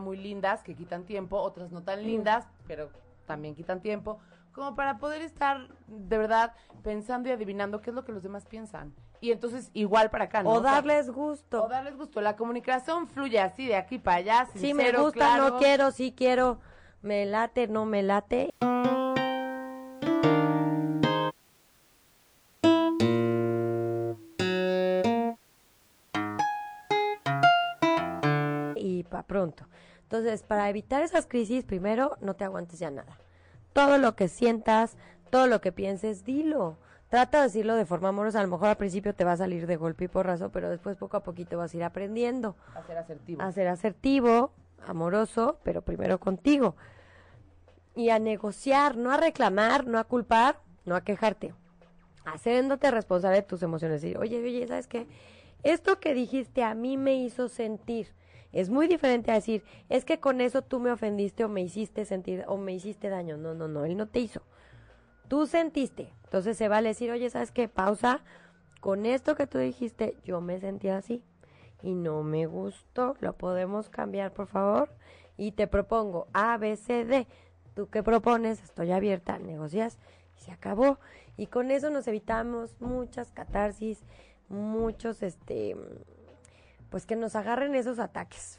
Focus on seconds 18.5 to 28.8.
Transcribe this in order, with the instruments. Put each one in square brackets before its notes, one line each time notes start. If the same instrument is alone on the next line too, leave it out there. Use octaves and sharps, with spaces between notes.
[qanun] B3
C4
G5 A#5
D4 E4
D#3 D4 A#4 F5
D#4 G#4 C5 C6
[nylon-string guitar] E4
A#2
F#3
A#3
[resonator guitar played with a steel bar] G#2
G#5
G#4
C#3
F5
E4
F2
D3